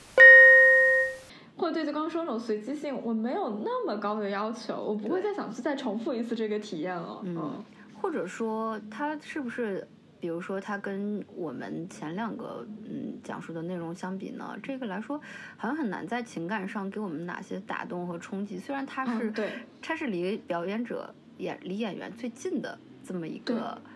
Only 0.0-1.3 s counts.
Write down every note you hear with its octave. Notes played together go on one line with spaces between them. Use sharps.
C5 A#6